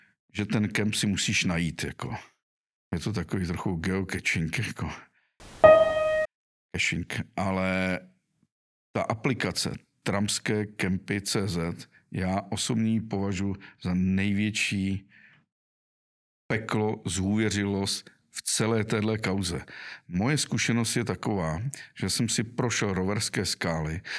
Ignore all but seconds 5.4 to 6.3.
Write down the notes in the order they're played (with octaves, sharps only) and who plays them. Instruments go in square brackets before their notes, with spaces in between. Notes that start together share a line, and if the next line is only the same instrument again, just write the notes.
[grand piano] D#5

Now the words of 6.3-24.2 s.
caching, ale ta aplikace Trumpské kempy CZ já osobně považuji za největší peklo, zhůvěřilost v celé téhle kauze. Moje zkušenost je taková, že jsem si prošel roverské skály,